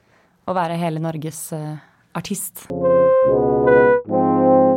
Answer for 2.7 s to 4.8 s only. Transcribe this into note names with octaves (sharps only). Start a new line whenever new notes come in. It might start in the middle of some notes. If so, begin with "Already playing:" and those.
Already playing: F2 C#3 F3
C5
C#2 B2 G#3 B3
B4
G#2 F3 G#3 C4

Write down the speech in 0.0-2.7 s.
å være hele Norges uh, artist?